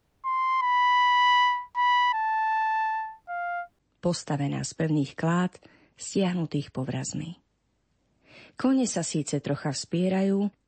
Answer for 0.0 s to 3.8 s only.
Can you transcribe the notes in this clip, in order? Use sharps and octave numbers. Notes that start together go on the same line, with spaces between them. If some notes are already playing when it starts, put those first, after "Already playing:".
C6
B5
B5
A5
F5